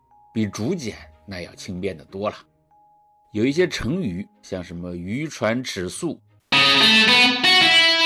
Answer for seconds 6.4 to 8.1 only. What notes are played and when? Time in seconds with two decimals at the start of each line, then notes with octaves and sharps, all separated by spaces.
6.53 C#3
6.81 A3
7.09 B3
7.45 F#4
7.62 E4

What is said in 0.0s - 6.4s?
比竹简那要轻便的多了。有一些成语，像什么渔船尺素、